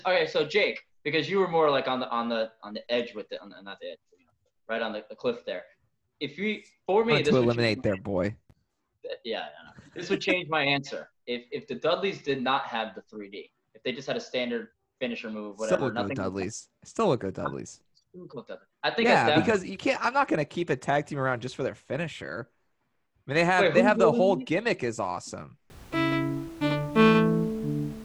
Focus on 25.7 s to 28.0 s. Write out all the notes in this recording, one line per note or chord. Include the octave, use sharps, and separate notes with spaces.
C#3 E4
D3 D4
E3 A3
D3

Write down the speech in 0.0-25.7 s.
Okay, so Jake, because you were more like on the on the on the edge with the on the, not the edge, you know, right on the, the cliff there. If you for me, this to eliminate their boy. Yeah, I know. this would change my answer. If if the Dudleys did not have the 3D, if they just had a standard finisher move, Still whatever, go nothing. Dudleys. Still would go Dudleys. Still go. I think Yeah, because you can't. I'm not gonna keep a tag team around just for their finisher. I mean, they have Wait, they have the who- whole gimmick is awesome.